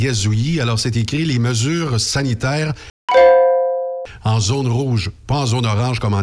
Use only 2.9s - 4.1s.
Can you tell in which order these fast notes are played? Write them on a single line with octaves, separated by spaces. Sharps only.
B5 F#5 C5 F5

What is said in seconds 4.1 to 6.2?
en zone rouge, pas en zone orange comme en